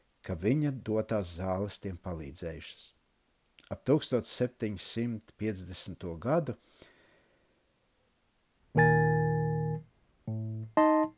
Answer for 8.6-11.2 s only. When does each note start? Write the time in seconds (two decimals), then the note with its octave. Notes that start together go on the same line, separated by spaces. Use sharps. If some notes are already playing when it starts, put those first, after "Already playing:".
8.75 D#2 A#2 D#3 A#4 G#5 A6
10.28 A2
10.77 D#4 D#5 A5 C6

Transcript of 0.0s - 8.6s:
ka viņa dotās zāles tiem palīdzējušas. Ap 1750. gadu